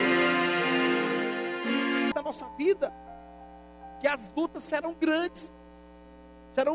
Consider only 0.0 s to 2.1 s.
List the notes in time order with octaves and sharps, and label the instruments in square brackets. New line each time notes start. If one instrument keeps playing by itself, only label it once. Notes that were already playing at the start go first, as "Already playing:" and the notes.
Already playing: [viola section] D3 F3 G3 C4 F4
D#3 G#3 C4
F3 F4
F3 A#3 C#4